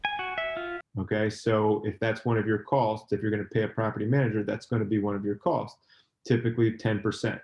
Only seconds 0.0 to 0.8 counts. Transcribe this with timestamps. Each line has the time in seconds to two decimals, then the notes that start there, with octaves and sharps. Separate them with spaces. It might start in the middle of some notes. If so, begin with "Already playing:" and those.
0.05 G#5
0.19 F#4
0.38 E5
0.57 F4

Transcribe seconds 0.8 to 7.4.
Okay, so if that's one of your costs, if you're going to pay a property manager, that's going to be one of your costs, typically 10%.